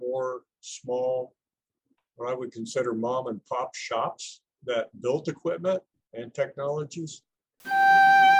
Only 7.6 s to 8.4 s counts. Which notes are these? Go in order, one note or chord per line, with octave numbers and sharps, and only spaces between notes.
G5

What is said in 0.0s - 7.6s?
more small, what I would consider mom and pop shops that built equipment and technologies,